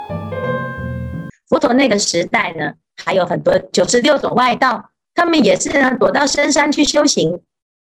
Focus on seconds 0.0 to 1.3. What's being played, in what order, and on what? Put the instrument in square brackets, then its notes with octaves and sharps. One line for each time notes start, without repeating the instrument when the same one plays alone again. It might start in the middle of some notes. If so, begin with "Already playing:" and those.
Already playing: [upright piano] G#5 A5
[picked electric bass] G2 E3 A3 [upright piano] D5
[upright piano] C5
[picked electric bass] C3 F3 A#3 [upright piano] C5
[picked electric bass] E2 B2 F#3 A#3
C#3 E3 A3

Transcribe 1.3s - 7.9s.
佛陀那个时代呢，还有很多九十六种外道，他们也是呢躲到深山去修行，